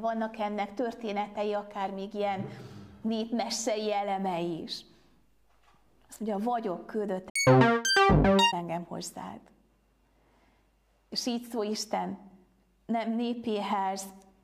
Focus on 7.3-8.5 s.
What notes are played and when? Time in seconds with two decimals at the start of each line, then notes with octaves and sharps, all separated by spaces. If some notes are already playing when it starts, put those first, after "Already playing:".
7.35 C#7
7.47 C3
7.61 A#3
7.85 G6
7.96 G4
8.09 G#1
8.24 G3
8.39 A#5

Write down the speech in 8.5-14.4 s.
engem hozzád. És így szó Isten nem népéhez,